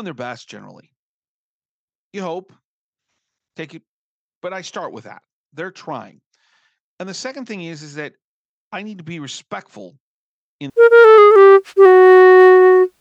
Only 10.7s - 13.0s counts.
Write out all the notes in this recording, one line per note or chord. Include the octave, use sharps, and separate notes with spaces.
A#4
A#4
A4
G#4
A4
G4
G4
F#4